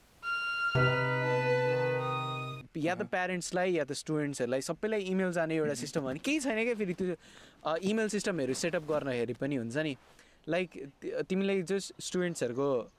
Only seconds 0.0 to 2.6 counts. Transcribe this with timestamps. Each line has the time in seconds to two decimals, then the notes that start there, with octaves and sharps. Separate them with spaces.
0.24 F6
0.75 C3 D#4 B4
1.23 B3 A5
1.66 D#3
2.01 D#6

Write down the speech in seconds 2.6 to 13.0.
या त प्यारेन्ट्सलाई या त स्टुडेन्ट्सहरूलाई सबैलाई इमेल जाने एउटा सिस्टम भने केही छैन क्या फेरि त्यो इमेल सिस्टमहरू सेटअप गर्दाखेरि पनि हुन्छ नि। लाइक तिमीलाई जस्ट स्टुडेन्ट्सहरूको